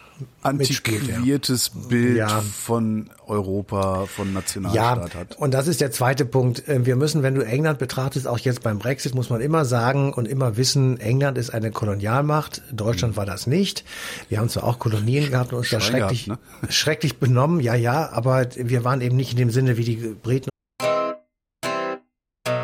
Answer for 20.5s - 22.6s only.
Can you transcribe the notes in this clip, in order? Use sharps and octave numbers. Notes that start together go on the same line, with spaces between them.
E3 G#3 C4
E3 G3 C4
B2 F#3 A3